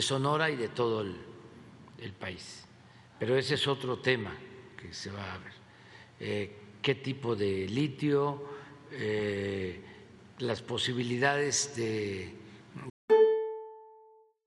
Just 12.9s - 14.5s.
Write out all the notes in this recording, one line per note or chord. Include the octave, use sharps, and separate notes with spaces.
A4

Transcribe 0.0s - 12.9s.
Sonora y de todo el, país. Pero ese es otro tema que se va a ver. Eh, ¿Qué tipo de litio? las posibilidades de